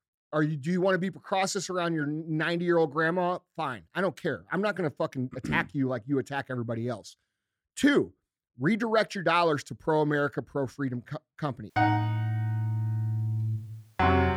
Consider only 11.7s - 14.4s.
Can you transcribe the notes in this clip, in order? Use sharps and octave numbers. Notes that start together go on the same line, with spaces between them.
A2 D#4 F#5
F2 C3 F#3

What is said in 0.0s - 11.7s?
are you do you want to be precautious around your 90 year old grandma? Fine. I don't care. I'm not gonna fucking attack you like you attack everybody else. Two, redirect your dollars to pro America, pro freedom co- companies.